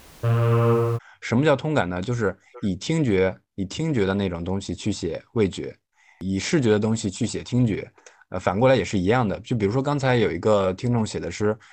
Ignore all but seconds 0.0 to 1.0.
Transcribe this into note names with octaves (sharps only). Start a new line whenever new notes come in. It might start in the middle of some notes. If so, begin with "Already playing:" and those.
A#2